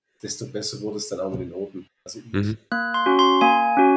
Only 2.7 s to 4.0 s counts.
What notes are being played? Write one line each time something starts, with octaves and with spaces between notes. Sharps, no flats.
A#3 F#6
C6
C#4 F#4
C6
A#3 G#5
C#4 F#4